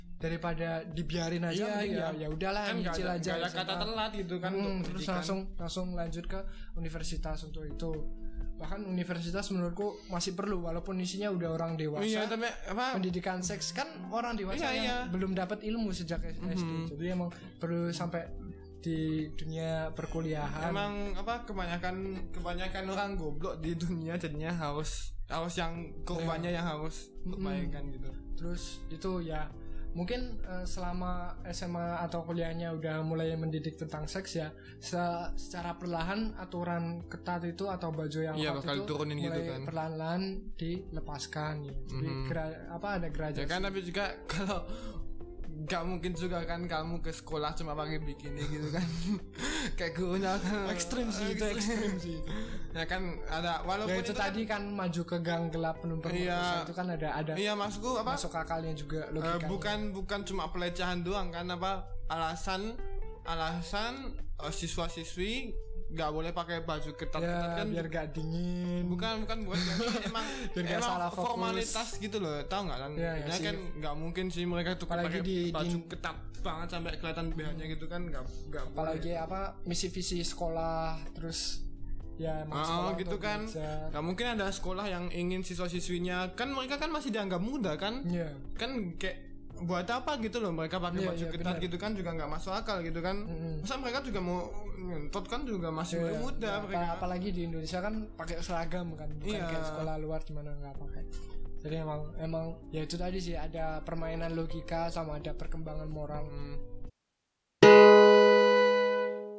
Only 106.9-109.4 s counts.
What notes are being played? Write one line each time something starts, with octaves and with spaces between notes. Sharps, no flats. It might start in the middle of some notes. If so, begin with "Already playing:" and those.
G#3 B4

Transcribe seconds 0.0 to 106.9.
daripada dibiarin aja Iya, ya iya. ya udahlah kan nyicil ada, aja nggak ada kata telat gitu kan Hmm, untuk terus langsung langsung lanjut ke universitas untuk itu. Bahkan universitas menurutku masih perlu walaupun isinya udah orang dewasa. Iya tapi apa? Pendidikan seks kan orang dewasa Iya, yang iya. belum dapat ilmu sejak SD jadi emang perlu sampai di dunia perkuliahan. Emang apa kebanyakan kebanyakan orang goblok di dunia jadinya harus harus yang korbannya yang harus kebaikan gitu. Terus itu ya mungkin eh, selama SMA atau kuliahnya udah mulai mendidik tentang seks ya se- secara perlahan aturan ketat itu atau baju yang Iya, bakal itu diturunin gitu mulai kan. perlahan-lahan dilepaskan ya. jadi Mhm. gra- apa ada ya gradasi kan tapi juga kalau nggak mungkin juga kan kamu ke sekolah cuma pakai bikini gitu kan. Kayak gurunya kan. Ekstrim sih itu ekstrim sih. ya kan ada walaupun ya itu kan- tadi kan maju ke gang gelap penuh Iya. itu kan ada ada iya maksudku apa? masuk akalnya juga Eh, logikanya. bukan bukan cuma pelecehan doang kan apa? Alasan alasan eh, siswa-siswi nggak boleh pakai baju ketat-ketat ya kan biar gak dingin bukan bukan bukan emang Biar emang salah fokus. formalitas gitu loh tau nggak kan iya Ya sih. kan nggak mungkin sih mereka tuh Apalagi pakai di- baju di- ketat banget sampai kelihatan BH-nya gitu kan nggak nggak boleh. apalagi apa misi visi sekolah terus ya emang Ah, sekolah gitu kan belajar. nggak mungkin ada sekolah yang ingin siswa-siswinya kan mereka kan masih dianggap muda kan Iya. kan kayak buat apa gitu loh mereka pakai Iya, baju iya, ketat benar. gitu kan juga nggak masuk akal gitu kan Mm-mm. masa mereka juga mau ngentot kan juga masih Iya, muda ya, mereka apa- apalagi di Indonesia kan pakai seragam kan bukan Iya. kayak sekolah luar gimana nggak pakai jadi emang emang ya itu tadi sih ada permainan logika sama ada perkembangan moral Hmm.